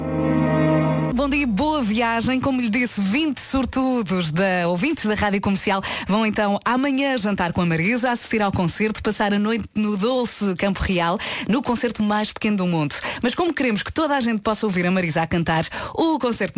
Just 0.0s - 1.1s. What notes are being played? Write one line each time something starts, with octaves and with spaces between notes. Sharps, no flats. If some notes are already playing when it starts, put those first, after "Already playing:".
Already playing: E2 D#3 A3 C4
D#4